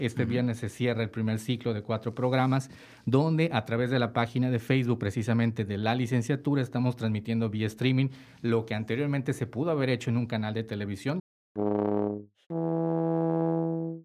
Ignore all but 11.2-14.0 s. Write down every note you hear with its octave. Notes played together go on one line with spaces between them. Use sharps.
G#2
E3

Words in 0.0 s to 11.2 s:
Este viernes se cierra el primer ciclo de cuatro programas, donde a través de la página de Facebook precisamente de la licenciatura estamos transmitiendo vía streaming lo que anteriormente se pudo haber hecho en un canal de televisión.